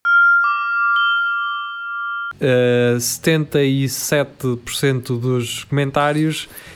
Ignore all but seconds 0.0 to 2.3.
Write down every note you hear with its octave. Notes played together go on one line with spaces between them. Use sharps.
F6
D6
G7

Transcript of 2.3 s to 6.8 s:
eh, 77% dos comentários